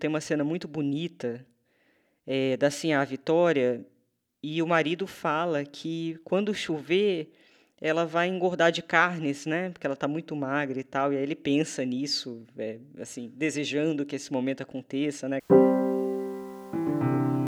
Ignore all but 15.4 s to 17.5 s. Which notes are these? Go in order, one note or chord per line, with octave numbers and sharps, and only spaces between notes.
G3 C4 G4
E3
D3
C3
D3